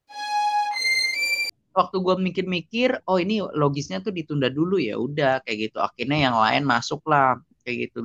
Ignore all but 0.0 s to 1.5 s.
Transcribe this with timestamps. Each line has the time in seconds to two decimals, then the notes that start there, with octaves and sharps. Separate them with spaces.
0.14 G#5
0.77 C7
1.17 D7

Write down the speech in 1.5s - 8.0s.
waktu gue mikir-mikir oh ini logisnya tuh ditunda dulu ya udah kayak gitu. Akhirnya yang lain masuk lah kayak gitu.